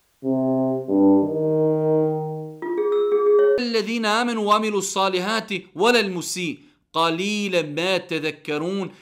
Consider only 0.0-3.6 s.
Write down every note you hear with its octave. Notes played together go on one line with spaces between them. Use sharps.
C3
G2
D#3
F4
G#4
E6
G#4
G#4
C#5